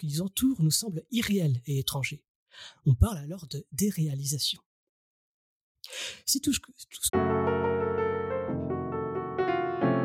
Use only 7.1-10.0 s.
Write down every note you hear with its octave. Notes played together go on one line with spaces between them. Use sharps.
F#2 C#3 F#3 A3 F#4
A4
A#4
A#4
A4
A4
A#4
C5
F2 C3 D#3 A3
F#4
A4
F#4
F#4
F4
C3 F3 A3 C#4